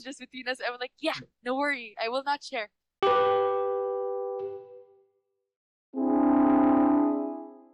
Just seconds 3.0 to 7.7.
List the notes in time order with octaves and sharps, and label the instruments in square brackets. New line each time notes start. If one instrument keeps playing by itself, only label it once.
[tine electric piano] G4 B4
[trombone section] C4 D4 E4 G#4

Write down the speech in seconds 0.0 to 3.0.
just between us. I was like, yeah, no worry. I will not share.